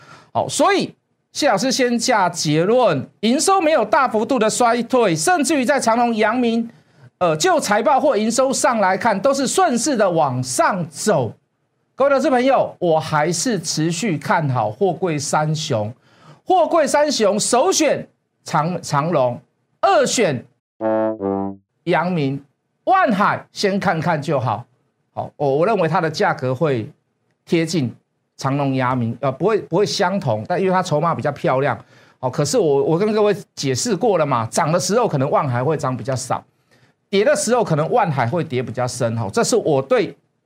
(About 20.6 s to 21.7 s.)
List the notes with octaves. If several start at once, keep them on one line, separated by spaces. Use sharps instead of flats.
A2
G2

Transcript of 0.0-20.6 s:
好，所以谢老师先下结论：营收没有大幅度的衰退，甚至于在长隆、阳明，呃，就财报或营收上来看，都是顺势的往上走。各位投资朋友，我还是持续看好货柜三雄。货柜三雄首选长长隆，二选。